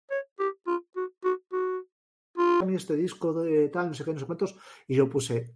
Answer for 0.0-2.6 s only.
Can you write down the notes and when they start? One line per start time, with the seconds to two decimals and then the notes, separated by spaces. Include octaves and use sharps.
0.11 C#5
0.39 G4
0.67 F4
0.96 F#4
1.24 F#4
1.53 F#4
2.38 F4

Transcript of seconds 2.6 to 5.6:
a mí este disco de tal, no sé qué, no sé cuántos, y yo puse,